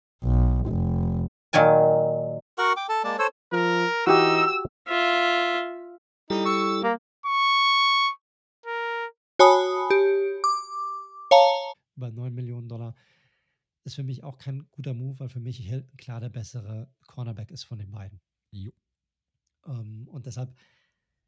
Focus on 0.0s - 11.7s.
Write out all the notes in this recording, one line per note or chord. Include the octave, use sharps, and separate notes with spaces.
B1
F1
A#2 D#3 F#3 G#5 A5
F#4 A#4 F#5 C#6
G5 D6
A4 A5
G#3 A#3 D5 A5
A4 C5 C#5 E6
F3 A#4
E3 D#4 F#4 G4 E6
F4 E5
G3 D#4 E4 A4
C#6 E6
A#3
C#6
A#4
F#4 C#5 G#5 A5 B5 D#6
G4
D6
C#5 F5 A5 A#5